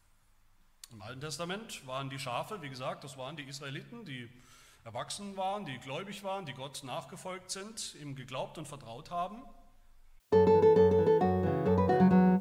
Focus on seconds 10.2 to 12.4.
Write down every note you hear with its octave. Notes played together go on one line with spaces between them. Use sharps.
F#2 A4
A4
E3
A4
F#2 A4
A4
E3
A4
F#2 F#4
C#3 E3
F#2 A4
B4
C#3 E3 F#4
F#3
E2 F#3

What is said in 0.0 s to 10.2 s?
Im Alten Testament waren die Schafe, wie gesagt, das waren die Israeliten, die erwachsen waren, die gläubig waren, die Gott nachgefolgt sind, ihm geglaubt und vertraut haben